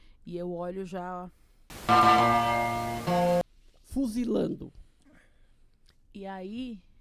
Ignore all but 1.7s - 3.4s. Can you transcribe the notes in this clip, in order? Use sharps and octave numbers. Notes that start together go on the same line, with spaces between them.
A2
A2
A#2
F3